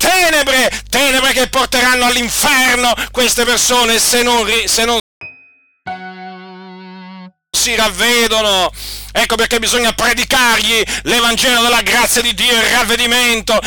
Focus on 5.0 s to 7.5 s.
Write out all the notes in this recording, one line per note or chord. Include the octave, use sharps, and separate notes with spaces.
D#7
F#3 F#5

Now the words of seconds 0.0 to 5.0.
tenebre, tenebre che porteranno all'inferno queste persone se non, se non